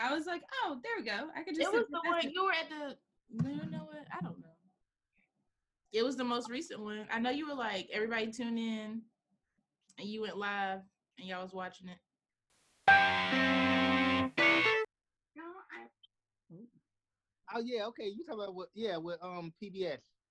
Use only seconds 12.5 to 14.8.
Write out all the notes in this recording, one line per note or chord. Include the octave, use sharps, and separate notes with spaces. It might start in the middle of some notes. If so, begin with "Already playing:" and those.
F#2 G5
C4
E4 B4 C#5 D5
A4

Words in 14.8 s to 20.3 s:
No, I Oh yeah, okay. You talking about what? Yeah, with um PBS